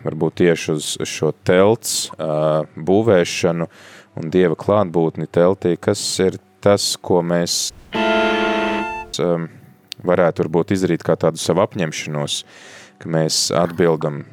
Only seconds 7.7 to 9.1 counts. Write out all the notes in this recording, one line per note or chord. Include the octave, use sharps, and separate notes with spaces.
G#3 A3 E4 F4 A5